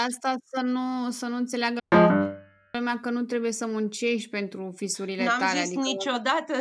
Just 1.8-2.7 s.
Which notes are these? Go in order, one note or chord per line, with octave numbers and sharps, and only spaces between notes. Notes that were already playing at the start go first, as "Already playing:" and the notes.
F3 G#3
G2